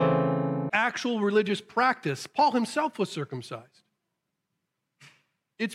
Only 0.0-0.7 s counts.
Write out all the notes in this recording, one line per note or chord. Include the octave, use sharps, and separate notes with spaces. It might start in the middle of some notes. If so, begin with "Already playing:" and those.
Already playing: C#3 E3 A3 C4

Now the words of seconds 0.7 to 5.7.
actual religious practice. Paul himself was circumcised. It's